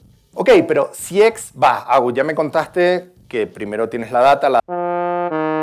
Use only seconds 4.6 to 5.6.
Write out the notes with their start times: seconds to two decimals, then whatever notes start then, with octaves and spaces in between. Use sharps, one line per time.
4.69 F3
5.31 D#3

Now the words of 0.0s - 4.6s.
Ok, pero si ex va, Agus, ya me contaste que primero tienes la data, la